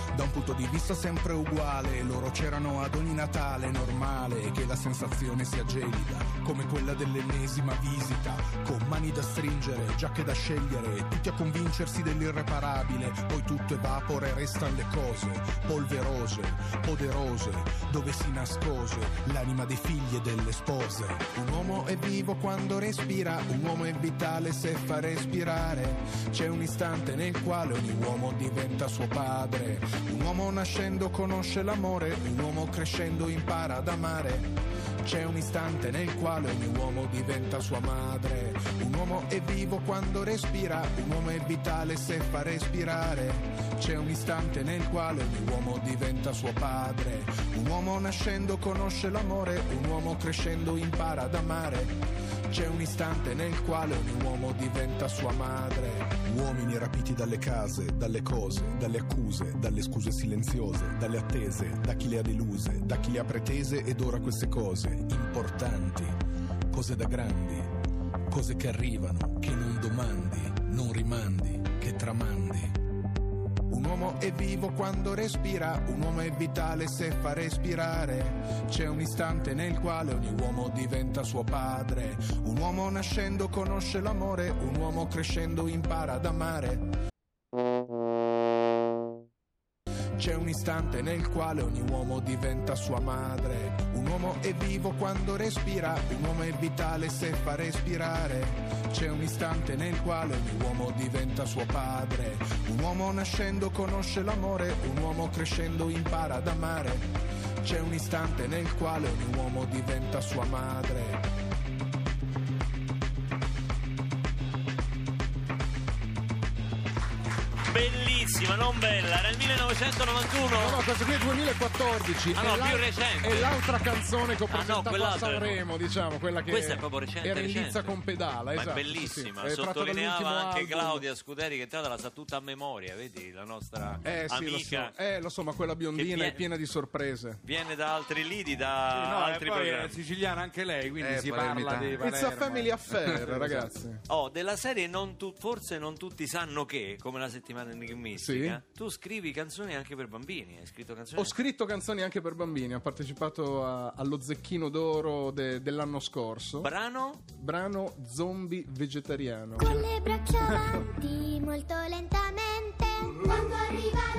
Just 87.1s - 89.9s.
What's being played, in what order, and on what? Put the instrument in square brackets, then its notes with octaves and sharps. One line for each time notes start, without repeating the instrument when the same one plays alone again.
[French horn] B2
A#2